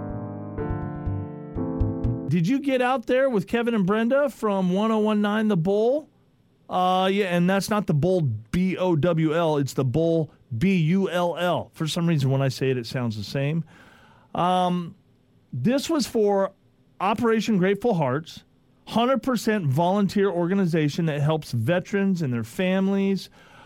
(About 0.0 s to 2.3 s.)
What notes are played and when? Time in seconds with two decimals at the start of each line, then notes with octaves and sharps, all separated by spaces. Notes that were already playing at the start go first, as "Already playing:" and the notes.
Already playing: G#2 D#3 G#3 B3 D4
0.09 A#2
0.58 A2 D3 F3 A3
0.70 G#2
0.82 G#2
0.95 F#2
1.06 G2
1.55 E2 G2 C3 E3 A3 C4
1.80 G#2
2.04 A#2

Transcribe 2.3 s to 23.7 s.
Did you get out there with Kevin and Brenda from 1019 The Bull? Uh, yeah, and that's not the Bowl B O W L, it's the Bull B U L L. For some reason, when I say it, it sounds the same. Um, this was for Operation Grateful Hearts. 100% volunteer organization that helps veterans and their families.